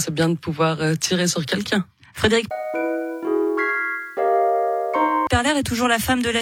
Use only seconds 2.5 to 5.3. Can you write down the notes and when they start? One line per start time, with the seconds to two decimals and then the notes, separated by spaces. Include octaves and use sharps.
2.51 D#5 F#5
2.74 E4 B4 D7
3.22 E4 F#4 G#4
3.57 C#6 F6 G#6 B6 C7
4.17 G4 A#4 C#5 D#5 F5
4.94 D#4 C5 A#5 C6 C#6 C#7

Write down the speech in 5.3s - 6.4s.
Perler est toujours la femme de la